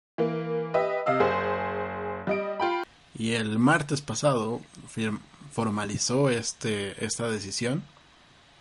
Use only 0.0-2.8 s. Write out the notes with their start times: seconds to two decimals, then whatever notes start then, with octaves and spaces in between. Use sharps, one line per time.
0.18 E3 A#3
0.74 G4 B4 D#5 E5
1.06 C3 D#5 F5 E6
1.20 F#1 G#4 C5
2.27 G3 D#5 D7
2.60 F4 G5 B5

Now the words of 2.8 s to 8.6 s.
Y el martes pasado formalizó este, esta decisión